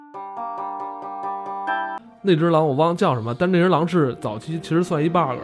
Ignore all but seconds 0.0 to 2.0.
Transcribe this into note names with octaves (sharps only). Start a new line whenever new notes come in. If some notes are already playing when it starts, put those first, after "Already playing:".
Already playing: D4
G3
A#3
G3
G3
G3
G3
G3
E4 G5 A5